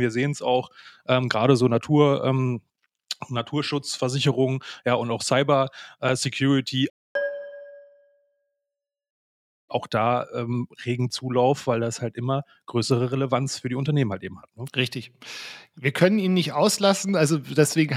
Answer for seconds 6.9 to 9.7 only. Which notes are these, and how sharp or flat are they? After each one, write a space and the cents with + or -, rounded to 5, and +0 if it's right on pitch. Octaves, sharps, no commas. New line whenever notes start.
D5 -45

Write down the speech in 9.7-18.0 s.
auch da ähm, regen Zulauf, weil das halt immer größere Relevanz für die Unternehmen halt eben hat. Ne? Richtig. Wir können ihn nicht auslassen, also deswegen